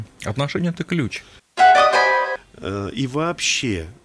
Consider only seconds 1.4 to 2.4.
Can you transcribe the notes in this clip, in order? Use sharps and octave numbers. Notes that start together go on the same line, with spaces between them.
F4 G#4 E5 F#5
D5 D#5 D6 D#6
C5 D5 G#5 B5